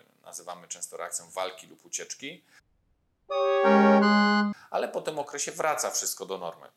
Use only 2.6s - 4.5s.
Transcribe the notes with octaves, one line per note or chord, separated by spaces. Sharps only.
G4 C#5 D#6
G#3 C#4 A#4 G5
G#4 C6 F#6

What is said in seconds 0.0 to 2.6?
nazywamy często reakcją walki lub ucieczki,